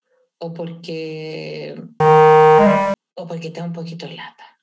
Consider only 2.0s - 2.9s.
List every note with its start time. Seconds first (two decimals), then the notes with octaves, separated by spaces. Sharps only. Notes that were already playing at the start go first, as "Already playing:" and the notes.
Already playing: D#3
2.59 G#3
2.66 G3